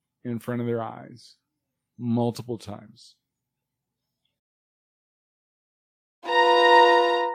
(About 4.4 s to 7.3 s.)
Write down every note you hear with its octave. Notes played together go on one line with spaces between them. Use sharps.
F4 B4 A#5